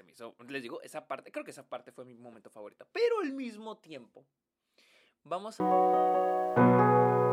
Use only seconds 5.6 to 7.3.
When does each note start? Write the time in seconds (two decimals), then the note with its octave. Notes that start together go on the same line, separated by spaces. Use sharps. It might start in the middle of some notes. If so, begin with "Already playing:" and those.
Already playing: F#3 D#4 F#4 B4
5.71 C#5
5.93 D#5
6.14 C#5
6.56 B2 F#3 B3 B4
6.79 G#4